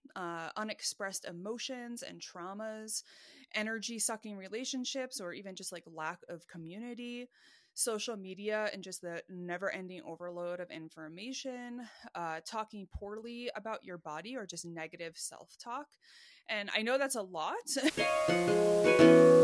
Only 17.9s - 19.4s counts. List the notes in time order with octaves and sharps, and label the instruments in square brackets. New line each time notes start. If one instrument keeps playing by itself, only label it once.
[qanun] C#5 D#5 F5
F3 F#5
G#3
F#4 B4 C#5 G#5
E3 B3 C#4